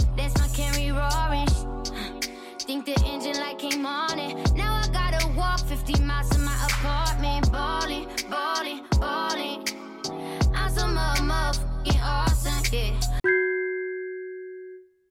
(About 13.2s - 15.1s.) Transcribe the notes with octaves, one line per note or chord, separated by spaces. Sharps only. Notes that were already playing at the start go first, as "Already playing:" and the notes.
F#4 G6 G#6 C7